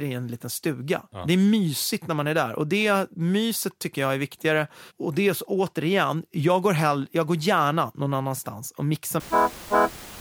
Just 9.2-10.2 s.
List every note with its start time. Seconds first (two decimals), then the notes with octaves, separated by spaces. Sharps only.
9.31 G#3 B3 E4
9.71 G#3 B3 E4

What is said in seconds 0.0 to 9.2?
i en liten stuga. Det är mysigt när man är där och det myset tycker jag är viktigare. Och det är så, återigen, jag går, hell, jag går gärna någon annanstans och mixar